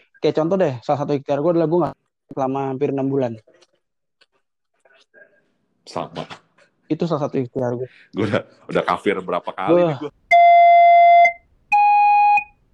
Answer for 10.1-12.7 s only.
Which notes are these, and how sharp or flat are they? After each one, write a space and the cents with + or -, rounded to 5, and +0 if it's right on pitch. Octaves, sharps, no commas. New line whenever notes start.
F5 -20
G#5 -10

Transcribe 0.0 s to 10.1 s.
kayak contoh deh salah satu ikhtiar gue adalah gue nggak selama hampir enam bulan sama. Itu salah satu ikhtiar gue. Gue udah, udah kafir berapa kali gue.